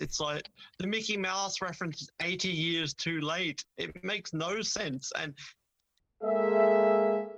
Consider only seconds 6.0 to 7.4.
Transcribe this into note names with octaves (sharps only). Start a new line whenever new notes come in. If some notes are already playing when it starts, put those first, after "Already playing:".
G#3 A#3 G#4 A4 E5